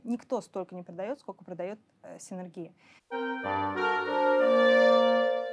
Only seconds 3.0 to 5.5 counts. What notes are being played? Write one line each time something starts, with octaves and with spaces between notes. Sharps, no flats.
C4 A#4 G5
G2 D5
F#4 A4 A#4
D4 A#4 C5
A#3 D5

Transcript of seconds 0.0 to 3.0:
Никто столько не продает, сколько продает э, синергия.